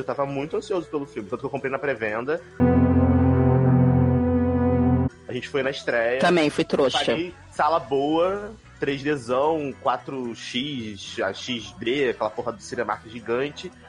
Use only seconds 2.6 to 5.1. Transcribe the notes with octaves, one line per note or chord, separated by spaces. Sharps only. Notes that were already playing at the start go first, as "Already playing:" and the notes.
Already playing: F2 C3 B3
B3
B3
F2 C3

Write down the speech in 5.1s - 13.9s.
a gente foi na estreia. Também fui trouxa. Paguei sala boa, 3Dzão, 4X, a XD, aquela porra do Cinemark gigante.